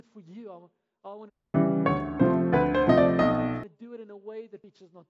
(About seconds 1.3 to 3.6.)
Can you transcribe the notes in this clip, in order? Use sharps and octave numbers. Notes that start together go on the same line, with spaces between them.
C#3 E3 G3
D2 C#5
C3 F3 A3 C5
D2 B4
C5
C3 F3 A3 D#5
D5
B1 D#5